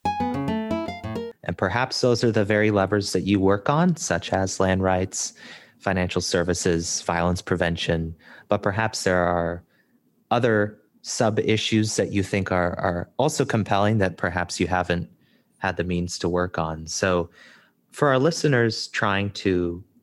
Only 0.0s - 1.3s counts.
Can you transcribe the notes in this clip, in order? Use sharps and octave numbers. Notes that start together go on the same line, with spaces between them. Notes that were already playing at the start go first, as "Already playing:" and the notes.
G#5
B3
C#3
A3
E4
F5
A2
A#4